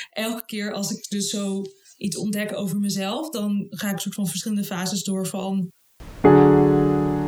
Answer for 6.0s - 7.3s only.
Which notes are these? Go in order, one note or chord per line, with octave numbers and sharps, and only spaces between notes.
D3 F#3 D4 G#4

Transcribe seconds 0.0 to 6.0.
elke keer als ik dus zo iets ontdek over mezelf, dan ga ik soort van verschillende fases door van